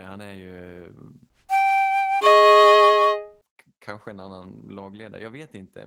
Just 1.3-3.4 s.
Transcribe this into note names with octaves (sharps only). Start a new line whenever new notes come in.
G5
G#4 D#5 C#6